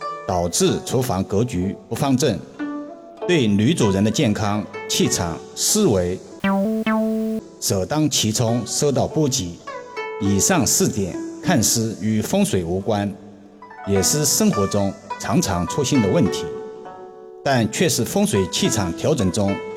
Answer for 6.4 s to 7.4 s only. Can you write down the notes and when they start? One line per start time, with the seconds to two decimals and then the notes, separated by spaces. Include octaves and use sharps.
6.44 G3
6.65 A3
6.86 A3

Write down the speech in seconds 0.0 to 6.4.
导致厨房格局不方正，对女主人的健康、气场、思维